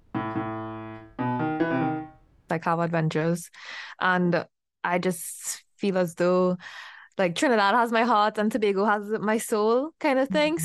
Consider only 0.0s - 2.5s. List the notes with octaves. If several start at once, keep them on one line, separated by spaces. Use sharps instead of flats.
A2
A2
B2
D#3
E3
C3
D#3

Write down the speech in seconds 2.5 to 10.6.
like have adventures. And I just feel as though like Trinidad has my heart and Tobago has my soul kind of thing. Mm-hmm.